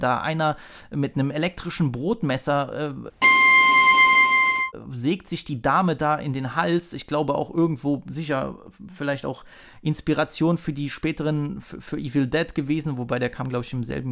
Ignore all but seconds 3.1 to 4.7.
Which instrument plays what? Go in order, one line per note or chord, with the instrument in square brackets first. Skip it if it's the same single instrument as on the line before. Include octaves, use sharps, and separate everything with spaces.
[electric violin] C6 C7